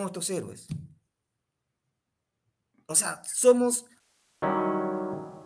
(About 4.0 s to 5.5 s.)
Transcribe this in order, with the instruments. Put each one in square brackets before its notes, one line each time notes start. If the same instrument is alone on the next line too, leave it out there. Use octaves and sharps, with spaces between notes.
[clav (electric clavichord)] D#3 F#3 G3 C#4 E4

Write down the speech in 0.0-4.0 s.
nuestros héroes. O sea, somos,